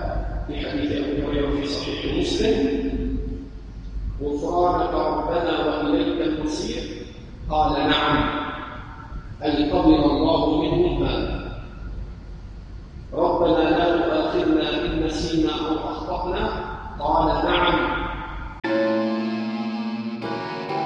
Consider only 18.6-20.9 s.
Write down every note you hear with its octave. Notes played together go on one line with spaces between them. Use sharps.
A#2 A3 C#4 E4 F4 F#5 A5
D2 E3 A#3 C#4 F#4
D2 E3 G3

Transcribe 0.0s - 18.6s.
في حديث أبي هريرة في صحيح مسلم غفرانك ربنا وإليك المصير. قال نعم أي قبل الله منهم هذا ربنا لا تؤاخذنا إن نسينا أو أخطأنا. قال نعم